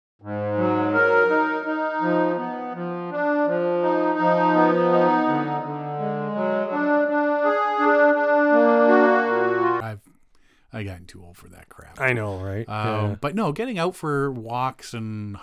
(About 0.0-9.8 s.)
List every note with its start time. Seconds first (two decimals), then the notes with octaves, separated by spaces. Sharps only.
0.22 G#2
0.57 F#3
0.94 A#4
1.30 D#4
1.66 D#4
2.01 F3
2.37 B3
2.74 F3
3.11 D4
3.47 F3
3.83 D#4
4.19 F3
4.55 B3
4.91 D#4
5.27 D3
5.62 D3
5.99 G#3
6.35 F#3
6.71 D4
7.08 D4
7.44 G#4
7.79 D4
8.15 D4
8.52 A#3
8.88 F#4
9.24 A#2
9.60 F4